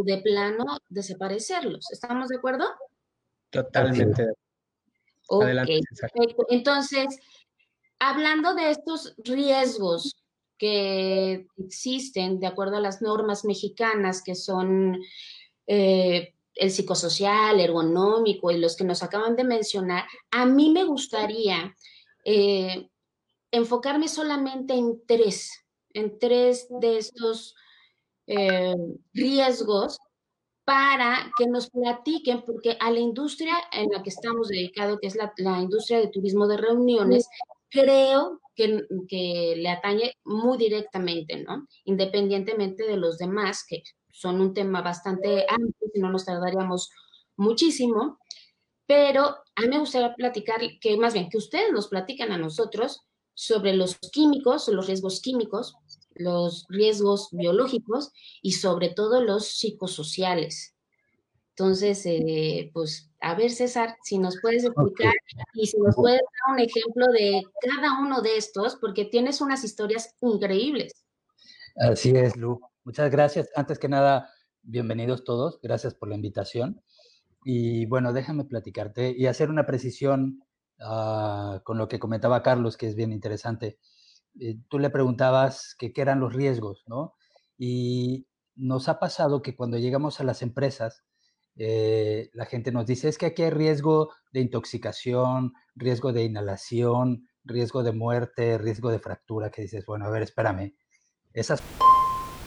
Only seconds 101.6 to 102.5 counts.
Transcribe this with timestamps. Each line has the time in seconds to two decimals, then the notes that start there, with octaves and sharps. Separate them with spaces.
101.81 C6